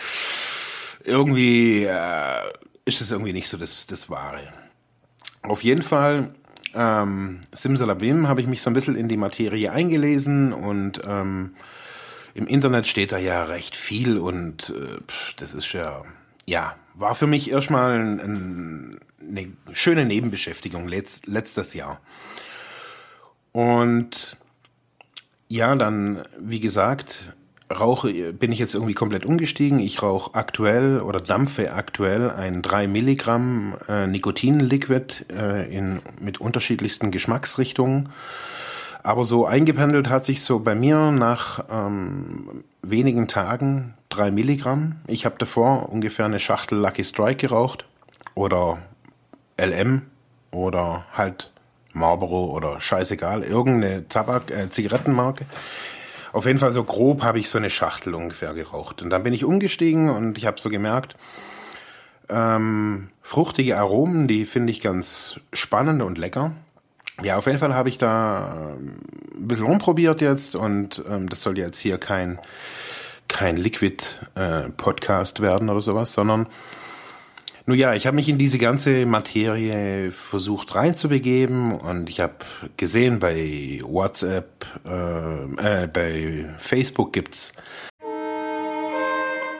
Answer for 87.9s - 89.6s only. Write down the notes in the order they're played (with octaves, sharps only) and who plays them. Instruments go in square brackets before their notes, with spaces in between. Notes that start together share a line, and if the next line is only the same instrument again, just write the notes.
[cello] D#4 [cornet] A4
[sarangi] C5